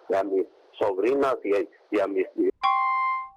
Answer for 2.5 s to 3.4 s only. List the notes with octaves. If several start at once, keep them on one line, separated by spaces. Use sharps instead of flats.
G5 C6 C#6